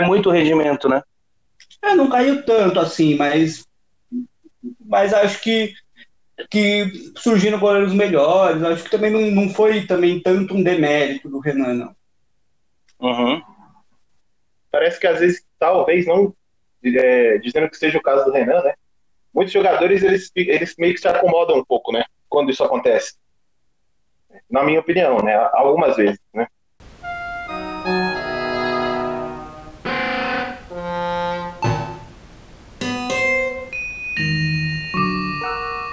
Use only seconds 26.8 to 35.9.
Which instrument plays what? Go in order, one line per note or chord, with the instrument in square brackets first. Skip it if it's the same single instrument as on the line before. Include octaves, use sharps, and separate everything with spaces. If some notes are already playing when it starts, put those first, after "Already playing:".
[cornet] F5
[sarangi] F#3 [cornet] D#4 [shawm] D#6
[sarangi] D#3 [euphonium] F#3 [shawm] G#5 [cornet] A5
[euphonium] B2 [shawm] G#4 [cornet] E5
[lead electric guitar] B3 C5
[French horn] F3
[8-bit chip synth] G#1 A#2 A5
[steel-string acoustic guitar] B3
C5
[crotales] D#7
[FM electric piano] E2 G#2 D#3 [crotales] A#6 F7
[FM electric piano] A#1 D3 F#3 [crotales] C#6 D6
[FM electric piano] A#4 F#5 E6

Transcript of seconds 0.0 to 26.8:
muito o rendimento, né? É, não caiu tanto assim, mas mas acho que que surgiram goleiros melhores. Acho que também não, não foi também tanto um demérito do Renan, não. Uhum. Parece que às vezes, talvez, não é, dizendo que seja o caso do Renan, né? Muitos jogadores, eles, eles meio que se acomodam um pouco, né? Quando isso acontece. Na minha opinião, né? Algumas vezes, né?